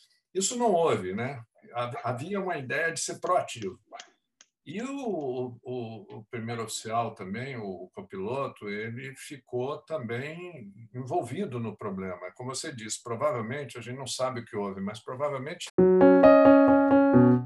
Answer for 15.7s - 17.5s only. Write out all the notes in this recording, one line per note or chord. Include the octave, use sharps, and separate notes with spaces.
F#3
C#4
C#4 D#5
C#4
C#4
C#4
B2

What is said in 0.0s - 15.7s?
Isso não houve, né? Havia uma ideia de ser proativo. E o, o, o, primeiro oficial também, o copiloto, ele ficou também envolvido no problema. Como você disse, provavelmente, a gente não sabe o que houve, mas provavelmente